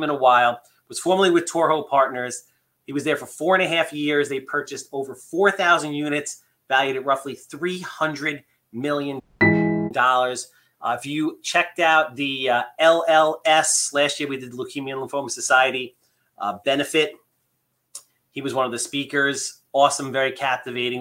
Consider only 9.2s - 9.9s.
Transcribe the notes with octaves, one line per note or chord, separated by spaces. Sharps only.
E3 G#3 B6